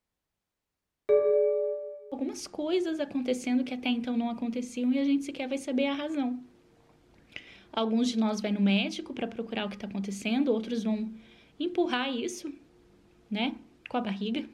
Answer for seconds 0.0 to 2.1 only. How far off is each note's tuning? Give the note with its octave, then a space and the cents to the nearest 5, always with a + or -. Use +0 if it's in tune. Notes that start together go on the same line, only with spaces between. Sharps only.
G#4 +20 D5 +0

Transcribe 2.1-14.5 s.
algumas coisas acontecendo que até então não aconteciam e a gente sequer vai saber a razão. Alguns de nós vai no médico para procurar o que está acontecendo, outros vão empurrar isso, né? Com a barriga,